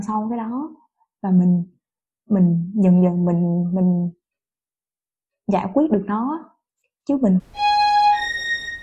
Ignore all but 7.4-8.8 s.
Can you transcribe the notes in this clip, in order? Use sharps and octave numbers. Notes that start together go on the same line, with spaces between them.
G#5
A#6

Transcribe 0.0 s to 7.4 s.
sau cái đó. Và mình mình dần dần mình mình giải quyết được nó. Chứ mình